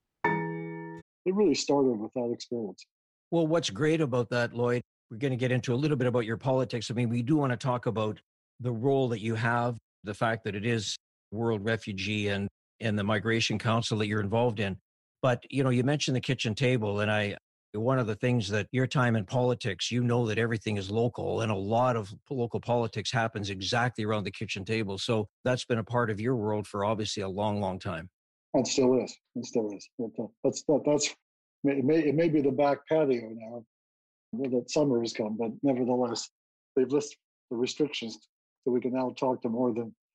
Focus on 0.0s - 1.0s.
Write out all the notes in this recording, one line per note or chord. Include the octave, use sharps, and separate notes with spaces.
E3 G#4 A#5 A6 C#7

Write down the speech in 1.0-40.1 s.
it really started with that experience. Well, what's great about that, Lloyd, we're going to get into a little bit about your politics. I mean, we do want to talk about the role that you have, the fact that it is World Refugee and, and the Migration Council that you're involved in. But, you know, you mentioned the kitchen table, and I, one of the things that your time in politics, you know that everything is local and a lot of local politics happens exactly around the kitchen table. So that's been a part of your world for obviously a long, long time. It still is. It still is. Uh, that's, that, that's, it may, it may be the back patio now that summer has come, but nevertheless, they've listed the restrictions so we can now talk to more than